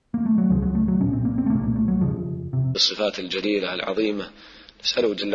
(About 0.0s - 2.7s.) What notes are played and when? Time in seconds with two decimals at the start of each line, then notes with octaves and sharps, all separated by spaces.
0.14 A#3
0.26 A3
0.38 F#3
0.49 C#2 C#3 F3
0.62 F#3
0.75 A3
0.88 F#3
1.00 C2 A#2 C#4
1.13 C4
1.25 A#3
1.38 C4
1.46 A3
1.50 C2 A#2 A#3
1.63 A#3
1.76 A3
1.88 F#3
2.00 F2 C#3 F3
2.53 C3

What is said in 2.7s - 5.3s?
الصفات الجليلة العظيمة نسأله جل